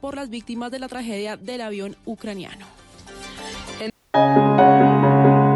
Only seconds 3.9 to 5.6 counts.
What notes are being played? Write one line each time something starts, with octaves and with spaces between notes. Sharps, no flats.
C#3 D#5 G#5
G#3
C#3 C#5 F#5
G#3
C#3
G#3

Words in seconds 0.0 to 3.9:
por las víctimas de la tragedia del ucraniano. En